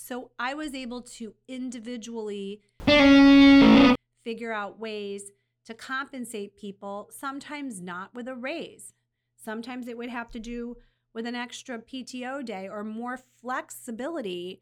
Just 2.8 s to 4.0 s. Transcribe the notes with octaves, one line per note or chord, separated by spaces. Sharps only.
D4
C#4
A3
B3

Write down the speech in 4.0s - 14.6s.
figure out ways to compensate people, sometimes not with a raise. Sometimes it would have to do with an extra PTO day or more flexibility.